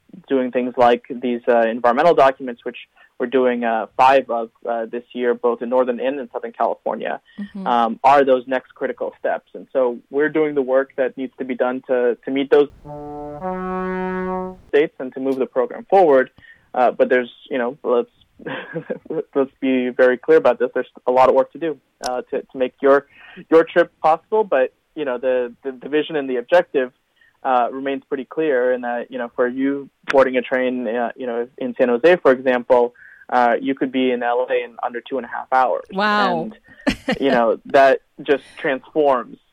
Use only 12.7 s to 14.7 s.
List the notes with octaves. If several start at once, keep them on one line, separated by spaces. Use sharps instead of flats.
D3
F#3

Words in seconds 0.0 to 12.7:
doing things like these uh, environmental documents, which we're doing uh, five of uh, this year, both in Northern and in Southern California, mm-hmm. um, are those next critical steps. And so we're doing the work that needs to be done to, to meet those